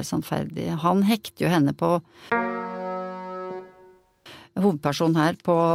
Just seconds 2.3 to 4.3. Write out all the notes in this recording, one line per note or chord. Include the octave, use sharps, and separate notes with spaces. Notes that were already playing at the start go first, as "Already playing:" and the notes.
F#3 A#3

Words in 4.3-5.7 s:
hovedpersonen her på